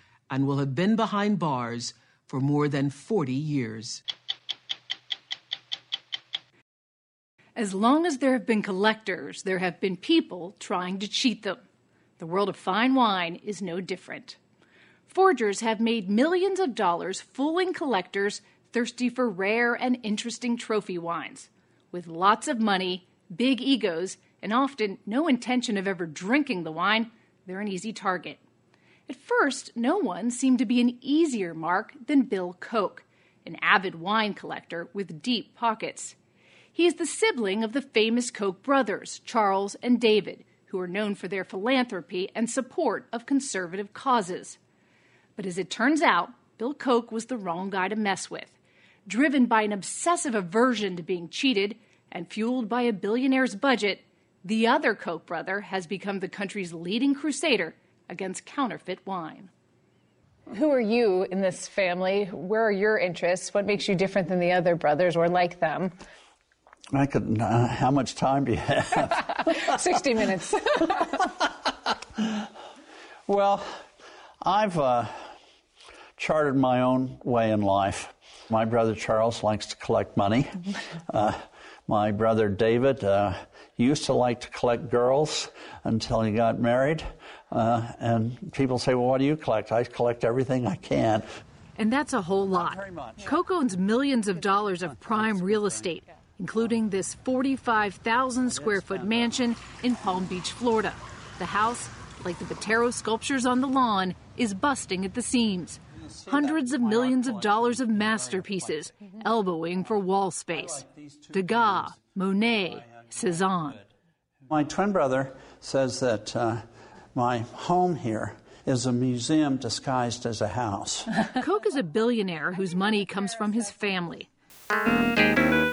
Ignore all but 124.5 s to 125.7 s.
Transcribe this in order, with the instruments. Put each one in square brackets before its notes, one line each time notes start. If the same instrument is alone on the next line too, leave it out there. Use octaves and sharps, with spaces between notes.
[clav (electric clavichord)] G#3 A3
[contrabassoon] E1 [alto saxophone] A#3
[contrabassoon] D#2 [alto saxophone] G#3 [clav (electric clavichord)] G4 G#4 C5
[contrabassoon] D#2 [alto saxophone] C4 [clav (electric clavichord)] C#4 E4
[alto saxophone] B4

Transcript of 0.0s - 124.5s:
and will have been behind bars for more than 40 years. As long as there have been collectors, there have been people trying to cheat them. The world of fine wine is no different. Forgers have made millions of dollars fooling collectors thirsty for rare and interesting trophy wines. With lots of money, big egos, and often no intention of ever drinking the wine, they're an easy target. At first, no one seemed to be an easier mark than Bill Koch, an avid wine collector with deep pockets. He is the sibling of the famous Koch brothers, Charles and David, who are known for their philanthropy and support of conservative causes. But as it turns out, Bill Koch was the wrong guy to mess with. Driven by an obsessive aversion to being cheated and fueled by a billionaire's budget, the other Koch brother has become the country's leading crusader against counterfeit wine. Who are you in this family? Where are your interests? What makes you different than the other brothers or like them? I could. Uh, how much time do you have? 60 minutes. well, I've uh, charted my own way in life. My brother Charles likes to collect money. Uh, my brother David uh, used to like to collect girls until he got married. Uh, and people say, Well, what do you collect? I collect everything I can. And that's a whole lot. Koch owns millions of dollars of prime real estate, including this 45,000 square foot mansion in Palm Beach, Florida. The house, like the Botero sculptures on the lawn, is busting at the seams. Hundreds of millions of dollars of masterpieces elbowing for wall space. Degas, Monet, Cezanne. My twin brother says that uh, my home here is a museum disguised as a house. Koch is a billionaire whose money comes from his family.